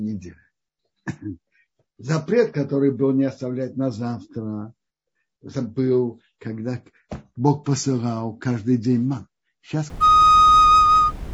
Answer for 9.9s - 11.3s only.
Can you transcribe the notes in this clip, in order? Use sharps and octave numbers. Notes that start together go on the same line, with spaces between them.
D#6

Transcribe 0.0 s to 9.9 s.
неделя. Запрет, который был не оставлять на завтра, был, когда Бог посылал каждый день ман. Сейчас,